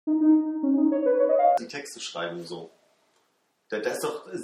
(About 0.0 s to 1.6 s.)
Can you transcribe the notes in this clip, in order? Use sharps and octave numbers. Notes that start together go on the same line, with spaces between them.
D#4
D#4
C#4
D#4
C#5
B4
C#5
D#5
F5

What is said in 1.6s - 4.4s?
sie Texte schreiben so. Da, da ist doch